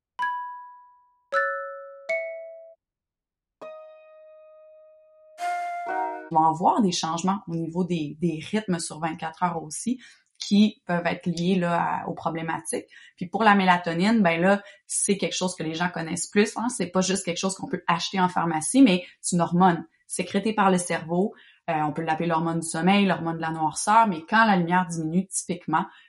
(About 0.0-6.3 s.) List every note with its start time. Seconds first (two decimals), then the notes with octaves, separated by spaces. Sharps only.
0.19 B5 G#6
1.32 C#5 E6 F#6 A6
2.09 E5 C#7
3.61 D#5 D#6
5.40 F5
5.86 D#4 F#4 A#4